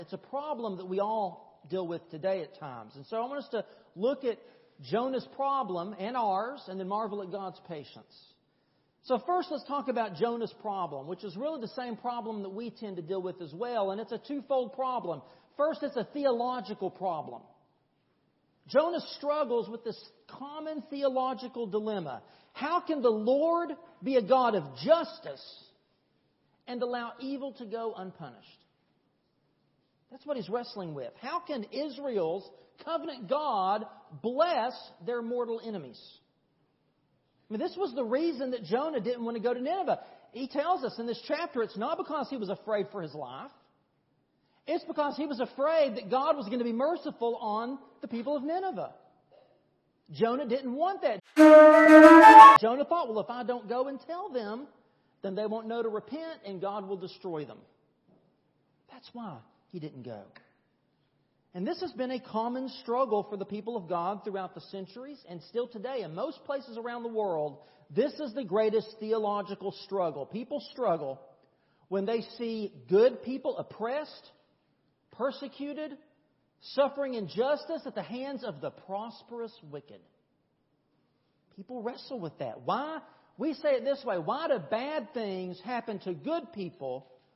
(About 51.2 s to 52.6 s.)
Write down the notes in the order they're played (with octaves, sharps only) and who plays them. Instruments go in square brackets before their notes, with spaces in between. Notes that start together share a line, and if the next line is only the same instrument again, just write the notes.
[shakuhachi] D#4
E5
D#4
E4
A5
C#6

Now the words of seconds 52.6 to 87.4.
Jonah thought, well, if I don't go and tell them, then they won't know to repent and God will destroy them. That's why he didn't go. And this has been a common struggle for the people of God throughout the centuries and still today. In most places around the world, this is the greatest theological struggle. People struggle when they see good people oppressed, persecuted, suffering injustice at the hands of the prosperous wicked. People wrestle with that. Why? We say it this way. Why do bad things happen to good people